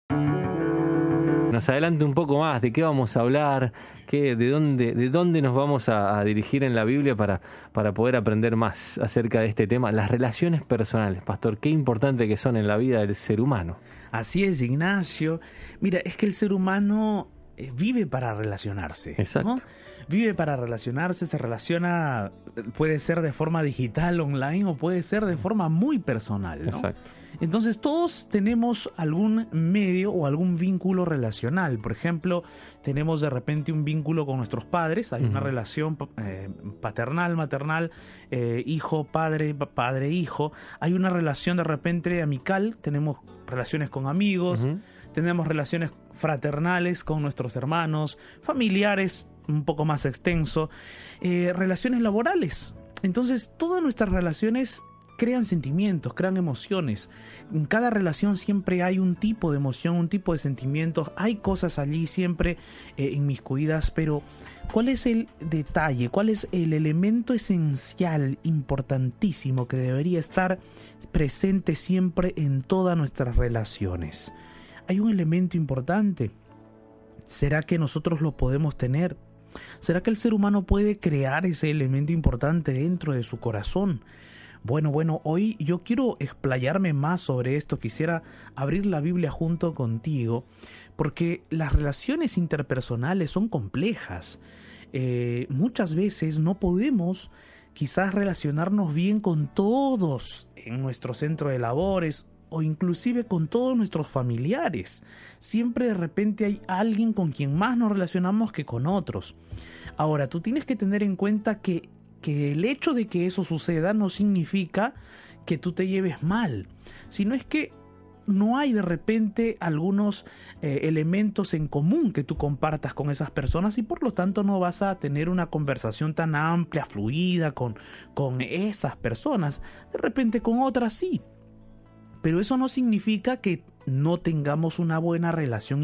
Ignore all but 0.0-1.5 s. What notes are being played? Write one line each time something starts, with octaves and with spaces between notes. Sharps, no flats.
D2 D3
D2
F#3
D2
E3
D3
D3
D3
D2
D3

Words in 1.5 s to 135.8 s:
nos adelante un poco más de qué vamos a hablar, qué, de, dónde, de dónde nos vamos a, dirigir en la Biblia para, para poder aprender más acerca de este tema? Las relaciones personales, pastor, qué importante que son en la vida del ser humano. Así es, Ignacio. Mira, es que el ser humano vive para relacionarse. Exacto. Vive para relacionarse, se relaciona, puede ser de forma digital, online, o puede ser de forma muy personal. Exacto. Entonces todos tenemos algún medio o algún vínculo relacional. Por ejemplo, tenemos de repente un vínculo con nuestros padres, hay una relación eh, paternal, maternal, eh, hijo, padre, padre, hijo. Hay una relación de repente amical, tenemos relaciones con amigos, tenemos relaciones fraternales con nuestros hermanos, familiares, un poco más extenso, eh, relaciones laborales. Entonces, todas nuestras relaciones crean sentimientos, crean emociones. En cada relación siempre hay un tipo de emoción, un tipo de sentimientos, hay cosas allí siempre eh, inmiscuidas, pero ¿cuál es el detalle? ¿Cuál es el elemento esencial, importantísimo que debería estar presente siempre en todas nuestras relaciones? Hay un elemento importante. ¿Será que nosotros lo podemos tener? ¿Será que el ser humano puede crear ese elemento importante dentro de su corazón? Bueno, bueno, hoy yo quiero explayarme más sobre esto, quisiera abrir la Biblia junto contigo, porque las relaciones interpersonales son complejas. Eh, muchas veces no podemos quizás relacionarnos bien con todos en nuestro centro de labores o inclusive con todos nuestros familiares. Siempre de repente hay alguien con quien más nos relacionamos que con otros. Ahora, tú tienes que tener en cuenta que que el hecho de que eso suceda no significa que tú te lleves mal, sino es que no hay de repente algunos eh, elementos en común que tú compartas con esas personas y por lo tanto no vas a tener una conversación tan amplia, fluida con, con esas personas. De repente con otras sí. Pero eso no significa que no tengamos una buena relación